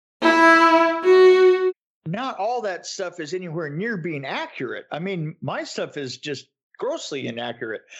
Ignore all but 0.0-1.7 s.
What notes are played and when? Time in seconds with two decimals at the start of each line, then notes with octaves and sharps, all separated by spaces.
0.22 E4
1.04 F#4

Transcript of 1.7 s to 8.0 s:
not all that stuff is anywhere near being accurate. I mean, my stuff is just grossly inaccurate.